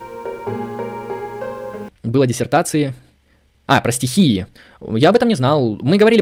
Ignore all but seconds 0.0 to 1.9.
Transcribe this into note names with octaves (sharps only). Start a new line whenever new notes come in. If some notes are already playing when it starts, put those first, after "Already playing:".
Already playing: A#2 A#4 C5
A#4
A#2 G#3 G#4
A#4
G#4
C5
G#3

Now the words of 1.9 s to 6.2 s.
было диссертации. А, про стихии. Я об этом не знал. Мы говорили